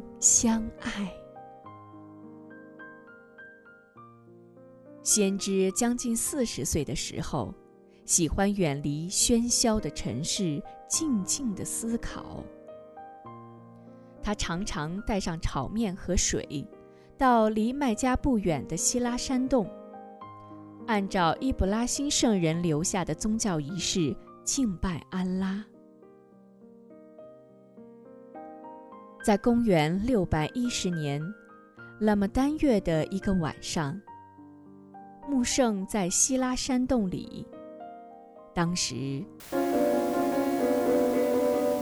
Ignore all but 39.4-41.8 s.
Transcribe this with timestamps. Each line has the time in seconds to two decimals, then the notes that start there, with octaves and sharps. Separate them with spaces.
39.52 C#4 F4
39.73 B3 D4
39.93 C#4 F4
40.12 C#4 F4
40.32 C#4 F4
40.59 B3 D4
40.78 F4
40.86 B3 D4
41.13 B3 D4
41.33 B3 D4
41.53 B3 D4